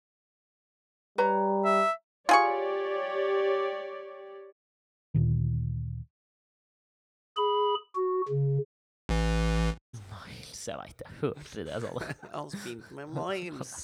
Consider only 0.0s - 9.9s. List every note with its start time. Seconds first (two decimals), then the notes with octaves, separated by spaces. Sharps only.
1.18 G3 B4 C#5 A#5
1.65 E5
2.29 F4 G4 G#4 C#5 D5 C#6
5.14 D2 A#2 D#3
7.37 G#4 B5
7.95 F#4
8.28 C#3
9.09 A1 E3